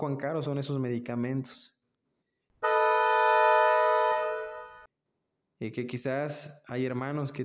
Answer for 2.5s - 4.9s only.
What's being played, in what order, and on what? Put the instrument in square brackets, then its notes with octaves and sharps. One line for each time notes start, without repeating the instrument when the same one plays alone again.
[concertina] A4 B4 D#5